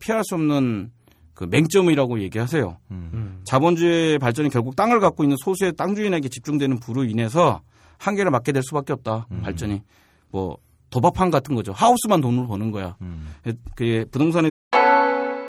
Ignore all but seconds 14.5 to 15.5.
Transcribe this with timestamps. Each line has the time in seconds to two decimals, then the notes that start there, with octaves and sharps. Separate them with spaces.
14.73 B3 C#4 A4 B4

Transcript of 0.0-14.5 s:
피할 수 없는 그 맹점이라고 얘기하세요. 음. 자본주의 발전이 결국 땅을 갖고 있는 소수의 땅 주인에게 집중되는 부로 인해서 한계를 맞게 될 수밖에 없다. 발전이 뭐 도박판 같은 거죠. 하우스만 돈을 버는 거야. 음. 그 부동산에